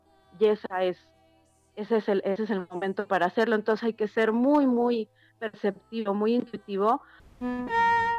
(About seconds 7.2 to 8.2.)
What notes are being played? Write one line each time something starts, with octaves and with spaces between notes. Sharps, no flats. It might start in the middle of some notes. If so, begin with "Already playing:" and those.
B3
A#4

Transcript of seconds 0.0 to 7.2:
Y esa es, ese, es el, ese es el momento para hacerlo. Entonces hay que ser muy, muy perceptivo, muy intuitivo